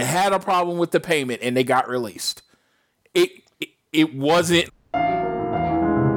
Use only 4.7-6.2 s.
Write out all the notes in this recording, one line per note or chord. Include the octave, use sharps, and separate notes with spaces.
A1 F5
F#3
A#3
A2
E2 F5
E3
G#3
C3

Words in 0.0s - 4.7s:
had a problem with the payment and they got released. It it, it wasn't